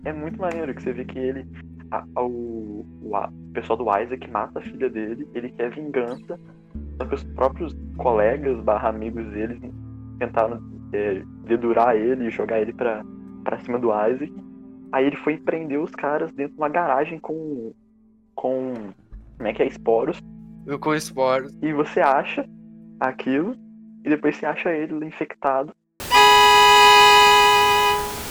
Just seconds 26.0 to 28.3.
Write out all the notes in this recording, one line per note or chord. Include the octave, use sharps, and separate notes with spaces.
G#4 B5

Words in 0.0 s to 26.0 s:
é muito maneiro que você vê que ele. a- a- o, o a- o pessoal do Isaac mata a filha dele, ele quer vingança. Só que os próprios colegas barra amigos dele tentaram é, dedurar ele e jogar ele pra, pra cima do Isaac. Aí ele foi prender os caras dentro de uma garagem com. com. como é que é? Esporos. Eu com esporos. E você acha aquilo, e depois você acha ele infectado